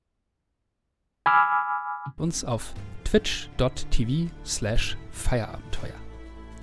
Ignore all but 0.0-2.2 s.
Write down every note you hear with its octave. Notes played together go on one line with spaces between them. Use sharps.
G#5 B5 D6 E6 F6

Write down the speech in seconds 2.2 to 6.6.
uns auf twitch.tv slash Feierabenteuer.